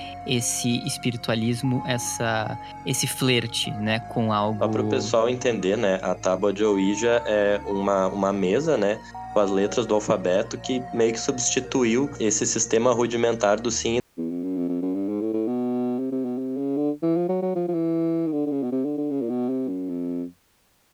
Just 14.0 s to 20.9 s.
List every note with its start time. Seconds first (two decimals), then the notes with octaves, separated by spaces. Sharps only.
14.17 E2
14.30 F2
14.43 F#2
14.57 F2
14.69 F2
14.82 F#2
14.95 G2
15.09 G#2
15.21 A2
15.33 A2
15.47 B2
15.99 C3
16.12 C3
16.25 B2
16.38 C3
16.57 C#3
16.77 D3
17.02 E3
17.16 F3
17.29 F#3
17.42 F#3
17.55 F3
17.68 F3
17.74 E3
18.27 D#3
18.32 D3
18.46 D3
18.52 C#3
18.63 B2
18.72 C3
18.85 D3
18.97 D3
19.11 C#3
19.22 A#2
19.29 B2
19.49 C3
19.69 F#2
19.89 F2